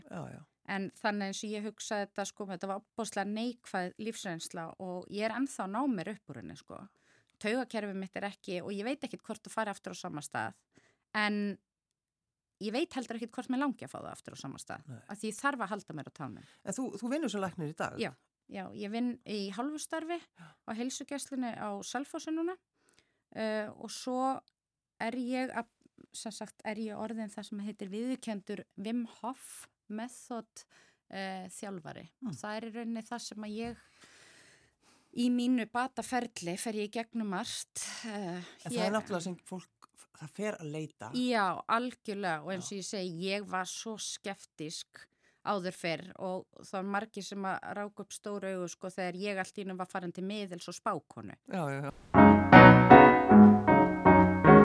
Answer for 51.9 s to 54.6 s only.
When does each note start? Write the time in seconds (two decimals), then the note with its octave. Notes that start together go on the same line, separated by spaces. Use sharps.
52.14 F#2 C#3 G#3 D#4
52.52 B2 F#3 B3 D#4
52.90 C#3 B3 D#4 F#4
53.29 G#2 G#3 B3 F#4
53.68 C#3 F#3 D#4
54.05 F#2 F#3 D#4 F#4
54.44 D#3 G#3 C#4 F#4